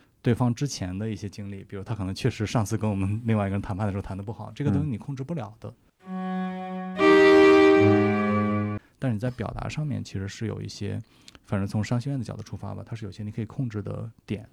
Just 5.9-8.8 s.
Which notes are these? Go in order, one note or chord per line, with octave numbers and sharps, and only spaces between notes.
F#3
D#4 G4
G#2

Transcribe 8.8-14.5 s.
但是你在表达上面其实是有一些，反正从商学院的角度出发吧，它是有些你可以控制的点。